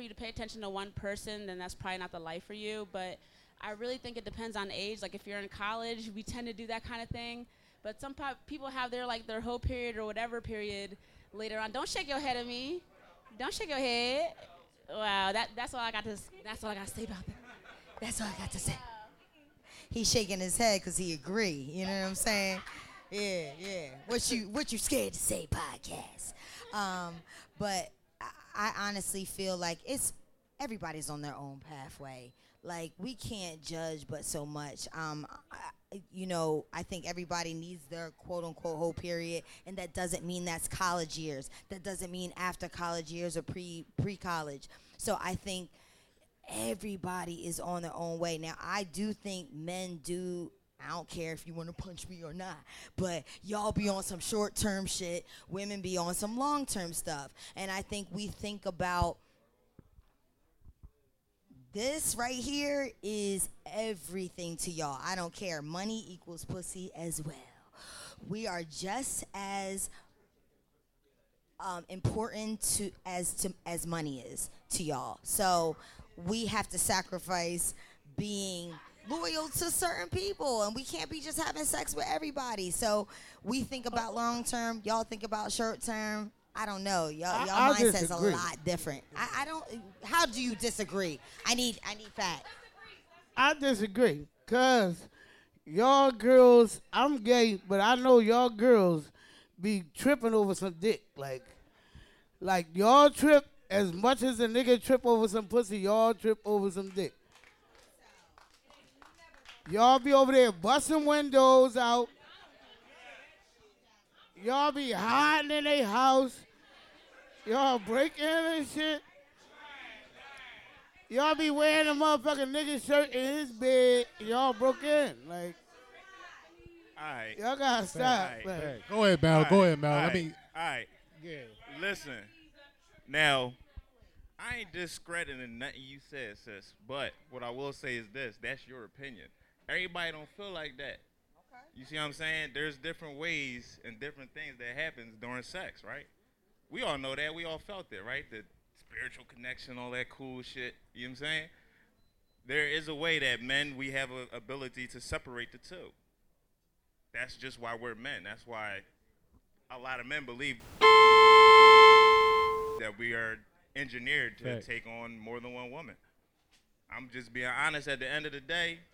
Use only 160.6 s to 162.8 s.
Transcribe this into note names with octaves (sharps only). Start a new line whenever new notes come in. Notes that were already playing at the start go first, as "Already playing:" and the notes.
A4 C6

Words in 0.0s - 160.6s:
you to pay attention to one person, then that's probably not the life for you. But I really think it depends on age. Like if you're in college, we tend to do that kind of thing. But some people have their like their whole period or whatever period later on. Don't shake your head at me. Don't shake your head. Wow, that that's all I got to that's all I got to say about that. That's all I got to say. He's shaking his head because he agree. You know what I'm saying? Yeah, yeah. What you what you scared to say podcast? Um, but I, I honestly feel like it's everybody's on their own pathway. Like we can't judge but so much. Um, I, you know, I think everybody needs their quote unquote whole period, and that doesn't mean that's college years. That doesn't mean after college years or pre pre college. So I think everybody is on their own way. Now, I do think men do. I don't care if you want to punch me or not, but y'all be on some short term shit. Women be on some long term stuff. And I think we think about this right here is everything to y'all. I don't care. Money equals pussy as well. We are just as um, important to as to as money is to y'all. So we have to sacrifice being loyal to certain people, and we can't be just having sex with everybody. So we think about long term. Y'all think about short term. I don't know. Y'all, I- y'all I mindset's a lot different. I, I don't. How do you disagree? I need. I need facts. I disagree, cause y'all girls, I'm gay, but I know y'all girls be tripping over some dick. Like, like y'all trip as much as a nigga trip over some pussy. Y'all trip over some dick. Y'all be over there busting windows out. Y'all be hiding in a house. Y'all break in and shit. Y'all be wearing a motherfucking nigga shirt in his bed. Y'all broke in. Like, All right. y'all gotta stop. Right, Like, go ahead, Mel. Go ahead, Mel. All Let right. me. All right. Yeah. Listen. Now, I ain't discrediting nothing you said, sis. But what I will say is this: that's your opinion. Everybody don't feel like that. Okay. You see what I'm saying? There's different ways and different things that happens during sex, right? We all know that. We all felt it, right? The spiritual connection, all that cool shit. You know what I'm saying? There is a way that men we have a ability to separate the two. That's just why we're men. That's why a lot of men believe